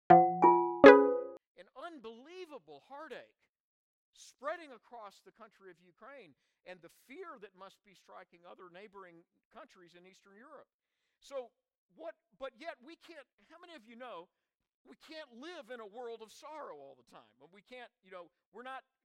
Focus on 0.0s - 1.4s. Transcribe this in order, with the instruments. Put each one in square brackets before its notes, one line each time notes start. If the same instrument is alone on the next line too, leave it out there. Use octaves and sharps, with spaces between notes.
[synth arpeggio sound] F3 [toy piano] F#5
[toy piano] F4 G#5
[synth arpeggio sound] C#4 G#4 B4 [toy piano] C5 D#6